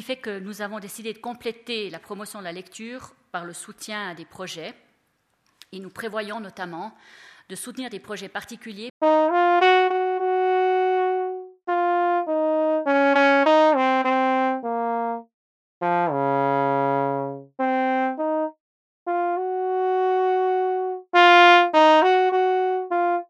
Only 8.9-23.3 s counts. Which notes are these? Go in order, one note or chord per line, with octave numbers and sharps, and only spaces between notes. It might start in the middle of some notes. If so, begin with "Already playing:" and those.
D#4
F4
F#4
F#4
F#4
F4
D#4
C#4
C#4
D#4
C4
C4
A#3
F3
C#3
C4
D#4
F4
F#4
F4
D#4
F#4
F#4
F4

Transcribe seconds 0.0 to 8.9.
fait que nous avons décidé de compléter la promotion de la lecture par le soutien à des projets et nous prévoyons notamment de soutenir des projets particuliers,